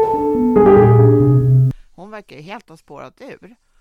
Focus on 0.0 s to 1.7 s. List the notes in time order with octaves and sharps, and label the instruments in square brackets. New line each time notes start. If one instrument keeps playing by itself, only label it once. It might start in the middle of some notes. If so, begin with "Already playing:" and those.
Already playing: [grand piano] A4
[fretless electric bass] D4
B3
[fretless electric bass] G3 [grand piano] G#4
[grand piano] G4
[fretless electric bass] A#2 [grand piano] G#4
[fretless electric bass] D4
C3
C3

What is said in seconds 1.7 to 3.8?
hon verkar helt ha spårat ur.